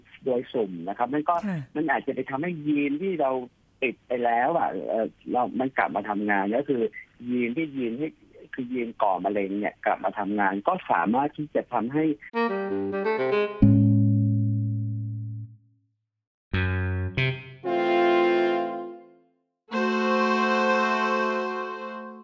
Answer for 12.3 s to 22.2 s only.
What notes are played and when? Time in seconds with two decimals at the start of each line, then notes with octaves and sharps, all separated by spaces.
12.35 A#3
12.49 G3
12.70 G2
12.92 G3
13.05 A3
13.18 C3
13.31 G#3
13.62 A2 G#3 C#4
16.53 F#2
17.17 C3
17.65 E3 A3 C4 F4
19.71 A3 F#4 C5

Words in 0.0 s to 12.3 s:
โดยสุ่มนะครับ มันก็ค่ะมันอาจจะไปทำให้ยีนที่เราติดไปแล้วอะเอ่อเรามันกลับมาทำงานก็คือยีนที่ยีนที่คือยีนก่อมะเร็งเนี่ยกลับมาทำงาน ก็สามารถที่จะทำให้